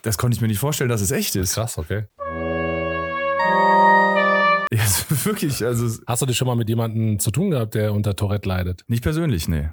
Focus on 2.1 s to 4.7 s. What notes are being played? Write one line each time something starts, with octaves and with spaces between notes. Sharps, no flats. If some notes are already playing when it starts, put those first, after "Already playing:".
E2 C#5
F3 G3 D#5 A#5
D5